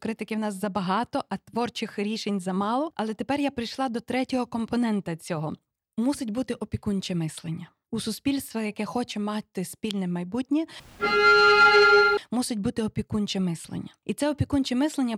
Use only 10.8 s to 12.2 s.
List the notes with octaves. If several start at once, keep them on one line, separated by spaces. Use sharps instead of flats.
G#4 F6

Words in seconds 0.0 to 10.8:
критиків в нас забагато, а творчих рішень замало. Але тепер я прийшла до третього компонента цього: мусить бути опікунче мислення. У суспільства, яке хоче мати спільне майбутнє,